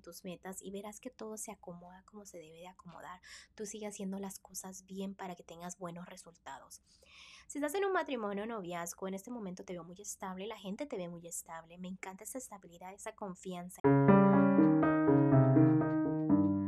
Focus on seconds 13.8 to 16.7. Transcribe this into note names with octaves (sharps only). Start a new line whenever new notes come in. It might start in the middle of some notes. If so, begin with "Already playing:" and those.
C#3
G3
C#4
D#3
D#4
C#3
C3
D#3
D#4
D#3
G2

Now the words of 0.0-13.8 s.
tus metas y verás que todo se acomoda como se debe de acomodar. Tú sigue haciendo las cosas bien para que tengas buenos resultados. Si estás en un matrimonio o noviazgo, en este momento te veo muy estable, la gente te ve muy estable. Me encanta esa estabilidad, esa confianza